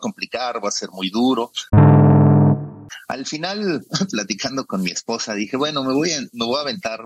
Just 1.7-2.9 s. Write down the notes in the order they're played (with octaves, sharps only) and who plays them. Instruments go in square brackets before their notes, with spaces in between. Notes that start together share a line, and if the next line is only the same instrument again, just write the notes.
[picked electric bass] G#2 D3